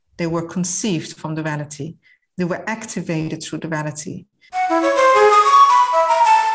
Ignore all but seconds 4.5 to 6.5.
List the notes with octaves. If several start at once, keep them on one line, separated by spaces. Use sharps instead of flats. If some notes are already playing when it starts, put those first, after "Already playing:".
F#5
E4
C#5
C5
G#4
D#6
C#6
B5
E5
A#5
A5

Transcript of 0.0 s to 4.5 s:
they were conceived from duality they were activated through duality.